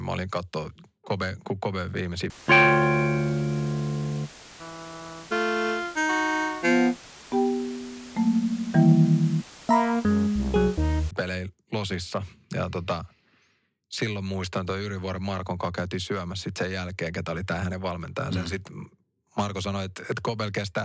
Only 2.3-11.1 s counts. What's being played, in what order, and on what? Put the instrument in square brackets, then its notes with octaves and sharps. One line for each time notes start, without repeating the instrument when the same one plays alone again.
[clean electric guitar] D2 F4 C#5 G5
[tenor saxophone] E3
[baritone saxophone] A3 [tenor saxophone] F4
[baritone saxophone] D#4
[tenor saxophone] F#4
[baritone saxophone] F3 [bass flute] B3
[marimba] B3 G4 G5
F#3 A3 A#3
D#3 E3 G3 A#3 E4
D#3
[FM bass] A#3 [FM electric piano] E5 A#5 B5
[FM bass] F#2 [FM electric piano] G#3
[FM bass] C2
[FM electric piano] F#3 G#4
[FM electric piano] D#2 [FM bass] D#4